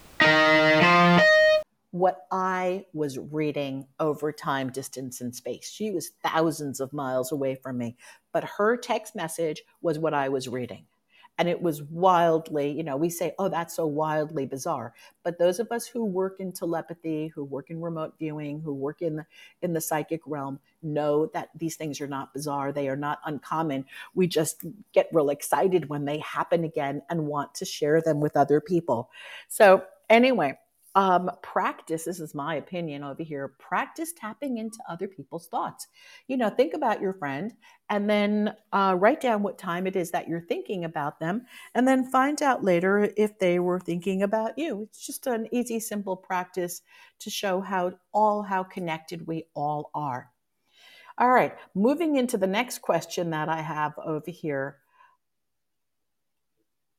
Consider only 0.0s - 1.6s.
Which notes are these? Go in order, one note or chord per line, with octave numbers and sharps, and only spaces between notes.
D#4 A#4
F3 C5
D#5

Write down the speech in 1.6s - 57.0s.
what I was reading over time, distance, and space. She was thousands of miles away from me, but her text message was what I was reading. And it was wildly, you know, we say, oh, that's so wildly bizarre. But those of us who work in telepathy, who work in remote viewing, who work in the, in the psychic realm, know that these things are not bizarre. They are not uncommon. We just get real excited when they happen again and want to share them with other people. So, anyway, um, practice this is my opinion over here practice tapping into other people's thoughts. You know think about your friend and then uh, write down what time it is that you're thinking about them and then find out later if they were thinking about you. It's just an easy simple practice to show how all how connected we all are. All right moving into the next question that i have over here